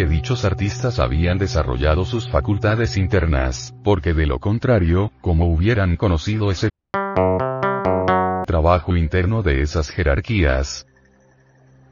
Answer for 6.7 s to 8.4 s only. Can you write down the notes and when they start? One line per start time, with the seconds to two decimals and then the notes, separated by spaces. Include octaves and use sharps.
6.94 G3
7.16 F#2
7.40 C3
7.63 G3
7.85 F#2
8.08 F#3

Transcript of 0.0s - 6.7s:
dichos artistas habían desarrollado sus facultades internas, porque de lo contrario, como hubieran conocido ese